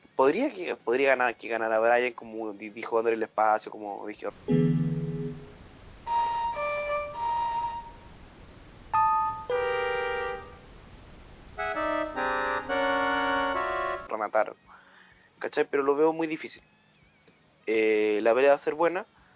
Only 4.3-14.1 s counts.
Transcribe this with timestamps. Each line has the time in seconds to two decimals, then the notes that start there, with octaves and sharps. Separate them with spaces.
4.48 D3 E3 A3 B3 G#4
6.09 A#5
6.55 D5
7.17 A#5
8.94 A5 D#6
9.50 G4 G#4 A#4 B4
11.58 G#4 E5 F#5
11.75 D#4 D5 E5
12.16 C4 D4 G4 G#4 A#5
12.69 C#4 D4 A#4 C#5 F#5 F#6
13.54 F4 F#4 C#5 D5 E5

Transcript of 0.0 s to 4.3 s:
podría que podría ganar que ganara Bryan como di- dijo André el espacio como dijo